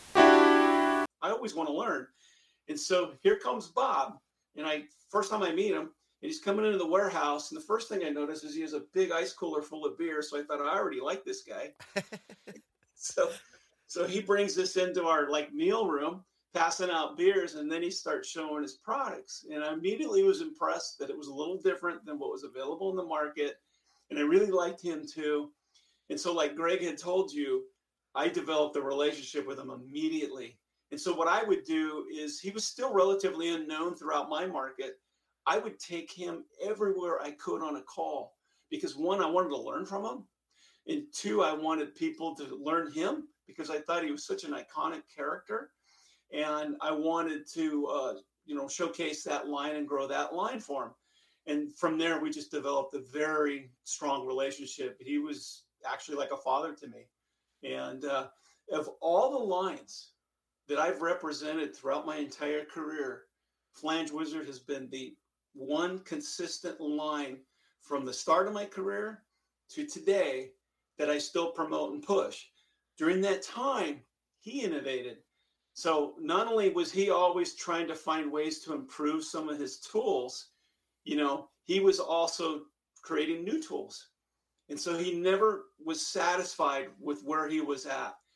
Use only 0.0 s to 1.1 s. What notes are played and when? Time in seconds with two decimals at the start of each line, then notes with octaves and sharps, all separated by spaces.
0.15 D4 E4 F#4 G4